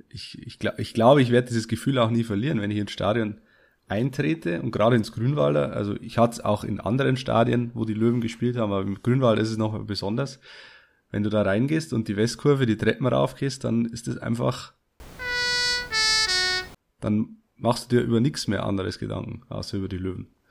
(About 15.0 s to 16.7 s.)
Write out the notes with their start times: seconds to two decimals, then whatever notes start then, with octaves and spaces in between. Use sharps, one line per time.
15.21 B4
15.92 A4
16.27 F#4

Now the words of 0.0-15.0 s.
Ich, ich, glaub, ich glaube, ich werde dieses Gefühl auch nie verlieren, wenn ich ins Stadion eintrete und gerade ins Grünwalder, also ich hatte es auch in anderen Stadien, wo die Löwen gespielt haben, aber im Grünwald ist es noch besonders. Wenn du da reingehst und die Westkurve, die Treppen raufgehst, dann ist es einfach,